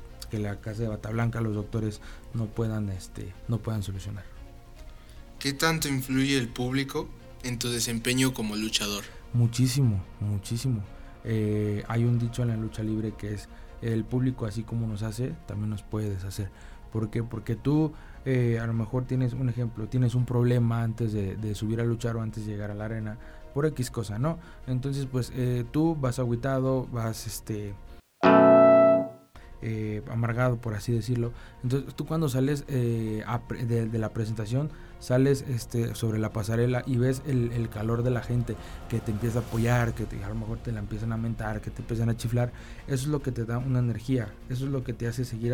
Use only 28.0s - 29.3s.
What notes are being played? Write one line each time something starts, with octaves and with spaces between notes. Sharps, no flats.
F#2 B2 A3 E5